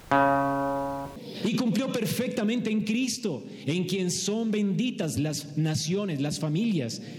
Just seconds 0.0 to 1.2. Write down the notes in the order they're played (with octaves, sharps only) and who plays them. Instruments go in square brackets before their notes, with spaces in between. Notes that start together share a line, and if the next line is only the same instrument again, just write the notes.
[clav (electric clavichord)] C#3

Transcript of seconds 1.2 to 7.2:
Y cumplió perfectamente en Cristo, en quien son benditas las naciones, las familias